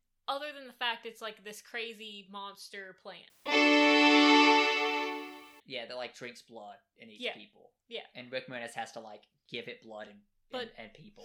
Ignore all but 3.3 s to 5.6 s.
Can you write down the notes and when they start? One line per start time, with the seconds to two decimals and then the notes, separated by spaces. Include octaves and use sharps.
3.50 D4 F#4 A4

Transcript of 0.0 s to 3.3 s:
Other than the fact it's like this crazy monster plant.